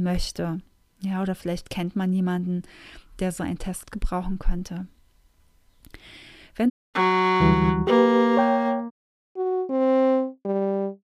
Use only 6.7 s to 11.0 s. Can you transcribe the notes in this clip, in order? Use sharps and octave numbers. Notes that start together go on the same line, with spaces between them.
F#3
D2 E3 G3
A#3 G4 B4
C#5 G5
F#4
C4
G3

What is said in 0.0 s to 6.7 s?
möchte. Ja, oder vielleicht kennt man jemanden, der so einen Test gebrauchen könnte. Wenn